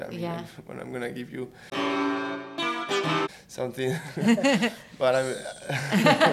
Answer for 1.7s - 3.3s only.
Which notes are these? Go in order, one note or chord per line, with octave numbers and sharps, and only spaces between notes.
F#2 A2 C3
A#3 E4
G3 B3 G4
G2 C3 D#3